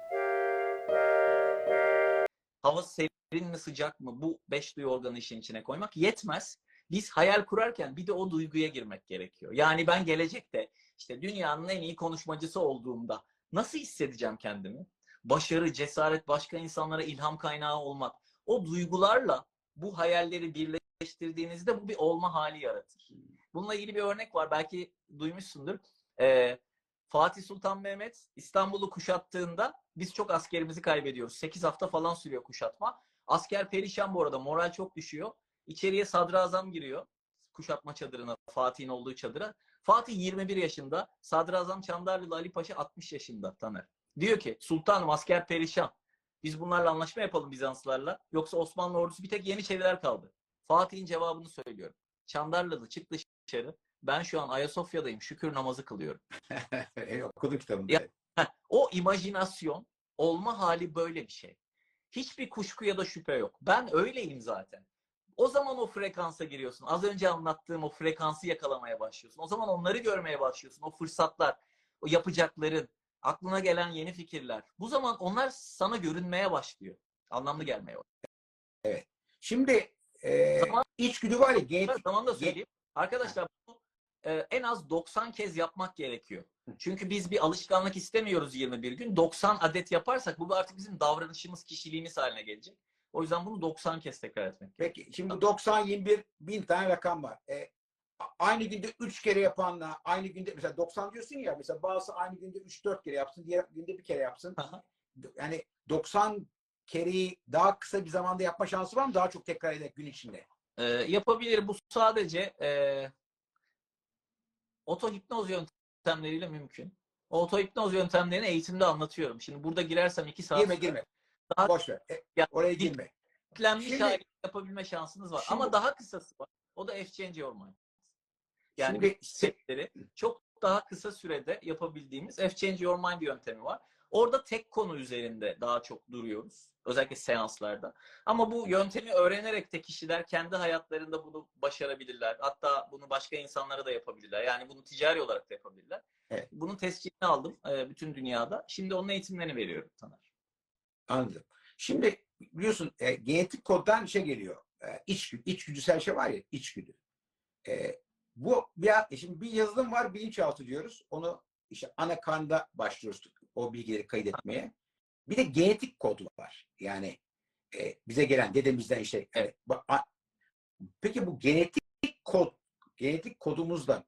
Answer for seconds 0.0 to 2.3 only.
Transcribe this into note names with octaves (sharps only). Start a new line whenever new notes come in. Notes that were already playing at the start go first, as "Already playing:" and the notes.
Already playing: E5
G4 A#4 C#5 F5
G4 A#4 C#5 D#5 F5
D5
G4 A#4 C#5 D#5 F5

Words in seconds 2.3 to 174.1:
hava serin mi sıcak mı bu beş duyu organı işin içine koymak yetmez. Biz hayal kurarken bir de o duyguya girmek gerekiyor. Yani ben gelecekte işte dünyanın en iyi konuşmacısı olduğumda nasıl hissedeceğim kendimi? Başarı, cesaret, başka insanlara ilham kaynağı olmak. O duygularla bu hayalleri birleştirdiğinizde bu bir olma hali yaratır. Bununla ilgili bir örnek var. Belki duymuşsundur. Ee, Fatih Sultan Mehmet İstanbul'u kuşattığında biz çok askerimizi kaybediyoruz. 8 hafta falan sürüyor kuşatma. Asker perişan bu arada. Moral çok düşüyor. İçeriye sadrazam giriyor. Kuşatma çadırına, Fatih'in olduğu çadıra. Fatih 21 yaşında. Sadrazam Çandarlılı Ali Paşa 60 yaşında Taner. Diyor ki sultanım asker perişan. Biz bunlarla anlaşma yapalım Bizanslarla. Yoksa Osmanlı ordusu bir tek Yeniçeriler kaldı. Fatih'in cevabını söylüyorum. Çandarlılı çık dışarı. Ben şu an Ayasofya'dayım. Şükür namazı kılıyorum. evet, okudum kitabında. Ya- o imajinasyon olma hali böyle bir şey. Hiçbir kuşku ya da şüphe yok. Ben öyleyim zaten. O zaman o frekansa giriyorsun. Az önce anlattığım o frekansı yakalamaya başlıyorsun. O zaman onları görmeye başlıyorsun. O fırsatlar, o yapacakların, aklına gelen yeni fikirler. Bu zaman onlar sana görünmeye başlıyor. Anlamlı gelmeye başlıyor. Şimdi e, Zaman- içgüdü var ya genetik Tamam da söyleyeyim. Arkadaşlar bunu e, en az 90 kez yapmak gerekiyor. Çünkü biz bir alışkanlık istemiyoruz 21 gün. 90 adet yaparsak bu artık bizim davranışımız, kişiliğimiz haline gelecek. O yüzden bunu 90 kez tekrar etmek gerekiyor. Peki şimdi 90-21 bin tane rakam var. E, aynı günde 3 kere yapanla aynı günde mesela 90 diyorsun ya mesela bazısı aynı günde 3-4 kere yapsın diğer günde bir kere yapsın. Aha. Yani 90 kereyi daha kısa bir zamanda yapma şansı var mı? Daha çok tekrar ederek gün içinde. E, yapabilir. Bu sadece e, otohipnoz yöntemleriyle mümkün. Otohipnoz yöntemlerini eğitimde anlatıyorum. Şimdi burada girersem 2 saat Girme girme. Daha- Boş ver. E, Ya, oraya girme. Kitlenmiş Şimdi- hali yapabilme şansınız var. Şimdi- Ama daha kısası var. O da F-Change Your Mind. Yani Şimdi çok daha kısa sürede yapabildiğimiz F-Change Your Mind yöntemi var. Orada tek konu üzerinde daha çok duruyoruz. Özellikle seanslarda. Ama bu yöntemi öğrenerek de kişiler kendi hayatlarında bunu başarabilirler. Hatta bunu başka insanlara da yapabilirler. Yani bunu ticari olarak da yapabilirler. Evet. Bunun tescilini aldım e, bütün dünyada. Şimdi onun eğitimlerini veriyorum Taner. Anladım. Şimdi biliyorsun e, genetik koddan şey geliyor. E, içgüdü, içgüdüsel şey var ya içgüdü. E, bu bir, e, şimdi bir yazılım var bilinçaltı diyoruz. Onu işte ana karnında başlıyoruz o bilgileri kaydetmeye. Bir de genetik kod var. Yani E, bize gelen dedemizden işte. Evet. A- Peki bu genetik kod, genetik kodumuzla